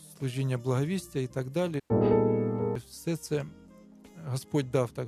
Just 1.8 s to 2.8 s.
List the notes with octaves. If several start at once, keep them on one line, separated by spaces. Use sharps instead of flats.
A#2 G3 B3 D#4 A4
G#4
A4
G#4 A#4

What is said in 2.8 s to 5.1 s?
Все це Господь дав так.